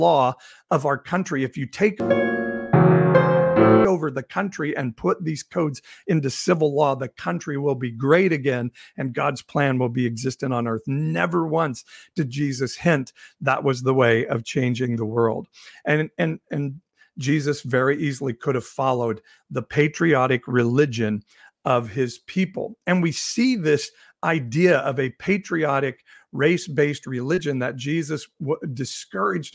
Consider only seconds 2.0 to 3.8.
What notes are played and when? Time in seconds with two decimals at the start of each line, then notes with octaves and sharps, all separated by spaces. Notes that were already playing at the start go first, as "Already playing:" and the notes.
Already playing: A2 F#3 A#3 C#4 F4
2.10 C#5
2.73 E1 E2 C#3 F#3
3.15 C5
3.56 A2 F#3 A3